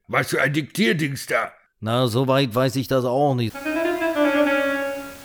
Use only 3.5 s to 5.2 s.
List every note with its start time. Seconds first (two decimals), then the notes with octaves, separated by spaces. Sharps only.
3.54 C#4
3.65 D#4
3.75 E4
3.85 F4
4.01 E4
4.15 D4
4.24 C#4
4.35 D4
4.46 C#4